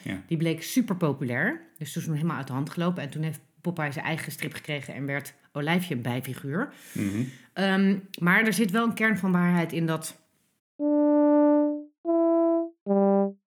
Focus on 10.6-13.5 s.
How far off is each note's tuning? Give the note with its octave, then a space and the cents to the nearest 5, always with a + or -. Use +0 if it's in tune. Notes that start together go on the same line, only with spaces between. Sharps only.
D4 +10
E4 +20
G3 +10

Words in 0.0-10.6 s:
Ja. Die bleek super populair. Dus toen is helemaal uit de hand gelopen. En toen heeft Popeye zijn eigen strip gekregen... en werd Olijfje een bijfiguur. Mhm. Ehm, maar er zit wel een kern van waarheid in dat